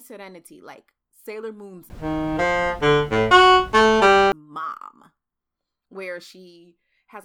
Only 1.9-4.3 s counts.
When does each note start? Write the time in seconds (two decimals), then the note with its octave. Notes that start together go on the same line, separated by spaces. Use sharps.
2.01 D#3
2.38 F3
2.82 D3
3.11 A2
3.31 F#4
3.74 A3
4.01 G3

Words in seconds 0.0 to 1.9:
Serenity, like Sailor Moon's